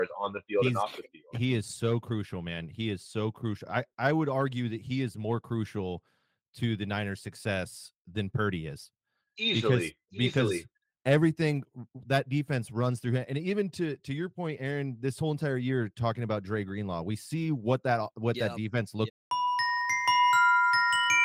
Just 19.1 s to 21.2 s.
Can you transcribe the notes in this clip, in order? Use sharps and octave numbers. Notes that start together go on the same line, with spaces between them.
B5
A#6
C7
B5
F6
A#6
F#7
D7